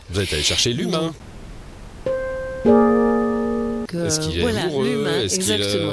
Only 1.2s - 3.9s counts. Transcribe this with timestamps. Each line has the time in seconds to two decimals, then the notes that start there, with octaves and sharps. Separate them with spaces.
2.06 C5
2.65 A#3 G#4 A#4 D5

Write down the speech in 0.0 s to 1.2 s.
Vous êtes allé chercher l'humain.